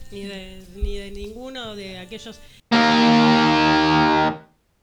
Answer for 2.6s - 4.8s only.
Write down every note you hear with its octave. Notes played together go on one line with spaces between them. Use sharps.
D#2 A#3